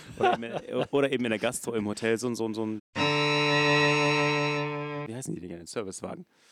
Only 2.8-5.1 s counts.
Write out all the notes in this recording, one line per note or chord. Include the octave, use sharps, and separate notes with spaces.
D3 A#5 E6